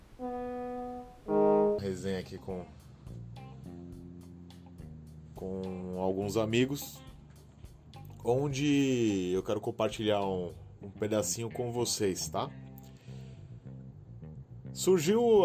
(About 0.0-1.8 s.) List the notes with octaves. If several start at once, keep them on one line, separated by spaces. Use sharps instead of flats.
B3
D#3 G#3